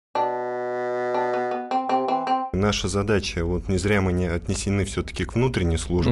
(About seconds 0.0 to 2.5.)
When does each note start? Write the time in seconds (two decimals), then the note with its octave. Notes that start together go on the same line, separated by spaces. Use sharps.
0.15 B2 D4
1.14 D4
1.33 B3
1.51 B3
1.71 C4
1.89 C3 C4
2.07 E3 C4
2.27 C4